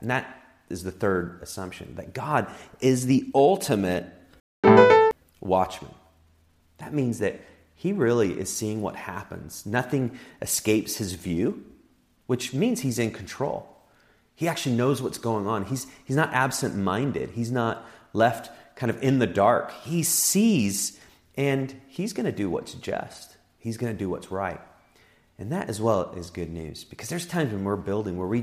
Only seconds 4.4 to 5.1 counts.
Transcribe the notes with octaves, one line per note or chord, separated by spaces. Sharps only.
A2 G3 A4
B4
A4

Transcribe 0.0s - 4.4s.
And that is the third assumption that God is the ultimate